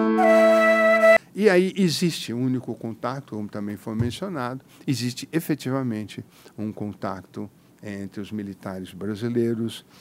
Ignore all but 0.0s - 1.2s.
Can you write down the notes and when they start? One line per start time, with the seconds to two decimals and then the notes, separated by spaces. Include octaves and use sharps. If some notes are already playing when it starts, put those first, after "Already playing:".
Already playing: A3 E4
0.18 F#5
0.23 E5
1.01 E5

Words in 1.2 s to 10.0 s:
E aí existe um único contato, como também foi mencionado, existe efetivamente um contato entre os militares brasileiros